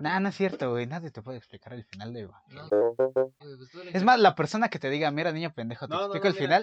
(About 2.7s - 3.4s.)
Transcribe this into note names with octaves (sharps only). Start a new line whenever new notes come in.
G#2
A#2
C3
C3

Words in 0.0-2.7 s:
Nah, no es cierto, güey. Nadie te puede explicar el final de No, Evangelion.